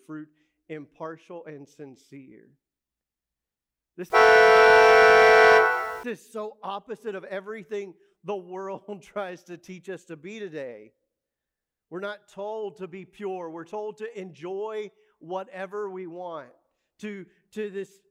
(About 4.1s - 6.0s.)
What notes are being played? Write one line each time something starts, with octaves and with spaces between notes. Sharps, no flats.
F#4 A4 B4 E5 F5 G5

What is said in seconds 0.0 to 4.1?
fruit, impartial and sincere. This